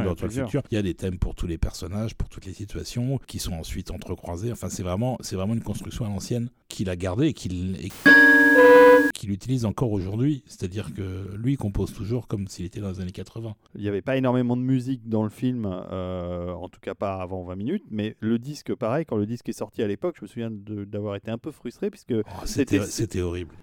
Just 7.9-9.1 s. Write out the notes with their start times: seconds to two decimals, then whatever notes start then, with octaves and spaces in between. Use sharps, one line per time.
8.06 C#4 D4 A#4 G#6
8.56 B4